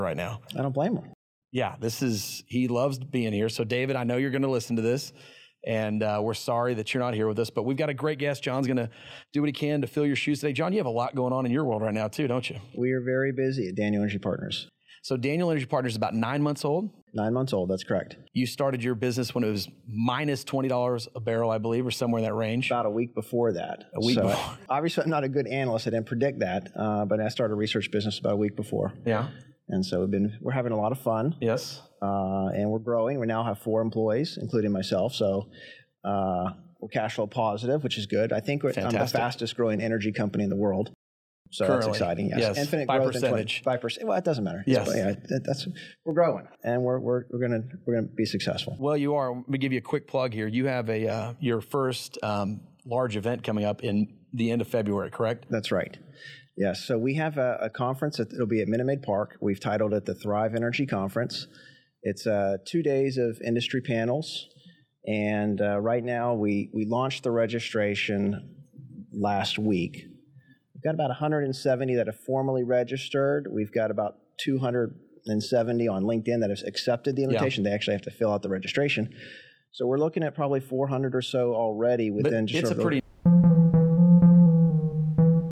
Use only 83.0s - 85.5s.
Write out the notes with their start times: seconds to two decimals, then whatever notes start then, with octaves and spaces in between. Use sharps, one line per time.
83.25 F3
83.44 F3
83.50 E3
83.74 E3
83.98 F3
84.22 F3
84.46 E3
84.70 D#3
85.18 E3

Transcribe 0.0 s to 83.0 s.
right now. I don't blame him. Yeah, this is, he loves being here. So, David, I know you're going to listen to this, and uh, we're sorry that you're not here with us, but we've got a great guest. John's going to do what he can to fill your shoes today. John, you have a lot going on in your world right now, too, don't you? We are very busy at Daniel Energy Partners. So, Daniel Energy Partners is about nine months old. Nine months old. That's correct. You started your business when it was minus $20 a barrel, I believe, or somewhere in that range. About a week before that. A week So, before. Obviously, I'm not a good analyst. I didn't predict that, uh, but I started a research business about a week before, Yeah. And so we've been we're having a lot of fun, Yes. uh, and we're growing. We now have four employees, including myself. So. Uh, we're cash flow positive, which is good. I think we're I'm the fastest growing energy company in the world. So Currently. that's exciting. Yes, Yes, infinite by growth percentage. Five percent. Well, it doesn't matter. Yes. Yeah, that's we're growing, and we're we're, we're gonna we're gonna be successful. Well, you are. Let me give you a quick plug here. You have a uh, your first um, large event coming up in the end of February, correct? That's right. Yes. So we have a, a conference that it'll be at Minute Maid Park. We've titled it the Thrive Energy Conference. It's uh, two days of industry panels, and uh, right now we we launched the registration last week. We've got about 170 that have formally registered. We've got about 270 on LinkedIn that have accepted the invitation. They actually have to fill out the registration. So we're looking at probably 400 or so already But within just it's a pretty